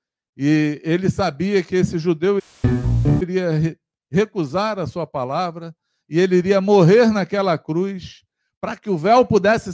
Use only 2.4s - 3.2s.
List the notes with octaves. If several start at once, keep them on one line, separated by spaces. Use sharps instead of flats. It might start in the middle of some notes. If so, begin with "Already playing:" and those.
B2
A#1
D1 D2 D3